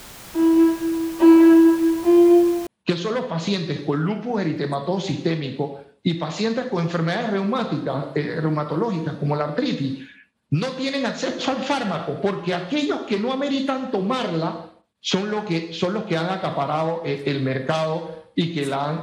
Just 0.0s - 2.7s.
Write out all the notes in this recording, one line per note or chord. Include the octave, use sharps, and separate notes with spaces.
E4
E4
F4